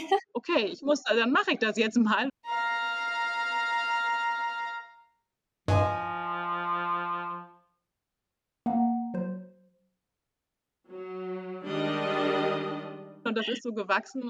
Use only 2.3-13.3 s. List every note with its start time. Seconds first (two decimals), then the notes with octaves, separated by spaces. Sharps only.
2.46 F5 A#5
5.68 G2 F3 D#5 G#5
8.66 A#3 F#5 A#5
9.14 F#3 C5
10.88 F#3
11.64 D#3 G3 G#3 D4 G4 D#5